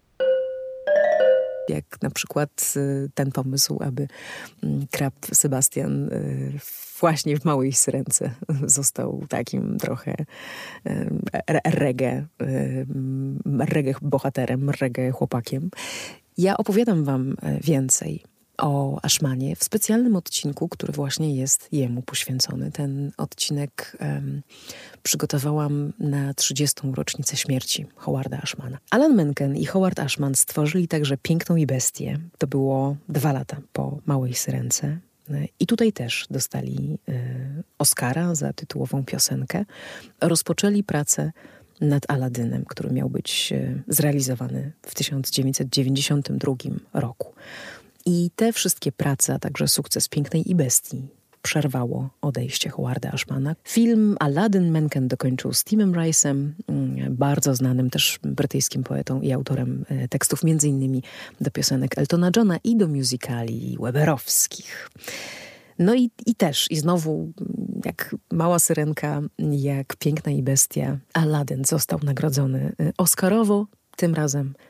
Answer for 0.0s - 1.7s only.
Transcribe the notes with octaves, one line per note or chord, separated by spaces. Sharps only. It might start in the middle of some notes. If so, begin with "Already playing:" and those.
C5
D5
D#5
F5
D#5
C5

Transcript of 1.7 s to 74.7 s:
jak na przykład y, ten pomysł, aby mm, krab Sebastian y, właśnie w Małej Syrence został takim trochę reggae, reggae bohaterem, reggae chłopakiem. Ja opowiadam wam e, więcej o Ashmanie w specjalnym odcinku, który właśnie jest jemu poświęcony. Ten odcinek um, przygotowałam na 30. rocznicę śmierci Howarda Ashmana. Alan Menken i Howard Ashman stworzyli także Piękną i Bestię. To było dwa lata po Małej Syrence. I tutaj też dostali y, Oscara za tytułową piosenkę. Rozpoczęli pracę nad Aladynem, który miał być y, zrealizowany w 1992 roku. I te wszystkie prace, a także sukces Pięknej i Bestii przerwało odejście Howarda Ashmana. Film Aladdin Menken dokończył z Timem Rice'em, mm, bardzo znanym też brytyjskim poetą i autorem e, tekstów m.in. do piosenek Eltona Johna i do musicali Weberowskich. No i, i też, i znowu, jak mała syrenka, jak piękna i bestia, Aladdin został nagrodzony e, Oscarowo, tym razem